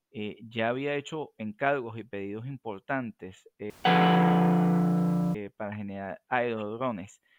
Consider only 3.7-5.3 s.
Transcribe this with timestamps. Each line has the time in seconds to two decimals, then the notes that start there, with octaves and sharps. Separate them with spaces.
3.85 D3 F3 B4 F#5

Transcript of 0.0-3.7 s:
ya había hecho encargos y pedidos importantes